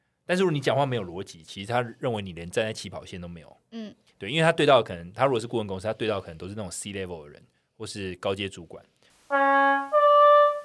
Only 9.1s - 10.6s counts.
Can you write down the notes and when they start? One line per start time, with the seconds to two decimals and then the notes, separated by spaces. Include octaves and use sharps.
9.32 C#4
9.94 D5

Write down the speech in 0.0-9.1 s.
但是如果你讲话没有逻辑，其实他认为你连站在起跑线都没有。嗯，对，因为他对到的可能他如果是顾问公司，他对到的可能都是那种 C level 的人 或是高阶主管。